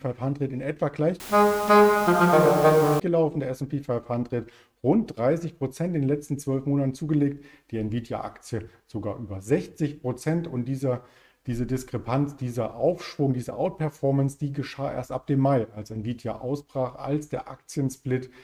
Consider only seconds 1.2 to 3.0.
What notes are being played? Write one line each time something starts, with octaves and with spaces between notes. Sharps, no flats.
G#3
G#3
F3
F3
D#3
D3
D#3
D3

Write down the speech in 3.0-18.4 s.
gelaufen. Der SP 500 rund 30 Prozent in den letzten zwölf Monaten zugelegt. Die Nvidia-Aktie sogar über 60 Prozent. Und dieser diese Diskrepanz, dieser Aufschwung, diese Outperformance, die geschah erst ab dem Mai, als Nvidia ausbrach, als der Aktiensplit